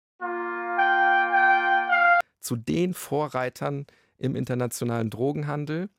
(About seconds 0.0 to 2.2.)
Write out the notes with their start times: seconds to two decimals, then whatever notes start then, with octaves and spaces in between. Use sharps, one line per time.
0.21 A#3 F4
0.77 G5
1.32 G5
1.88 F5